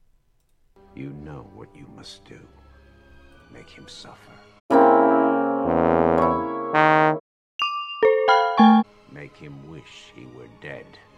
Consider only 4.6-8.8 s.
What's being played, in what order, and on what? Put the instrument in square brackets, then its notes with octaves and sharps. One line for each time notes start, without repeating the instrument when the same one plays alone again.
[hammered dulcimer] C#3 A#3 C4 [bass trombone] E4
[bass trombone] E2
[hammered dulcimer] E4 C#5
[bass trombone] D#3
[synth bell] D6 F7
A4 C5
F5 G5 B5 F6
A3 G5 G#5 C#6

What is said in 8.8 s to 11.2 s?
Make him wish he were dead.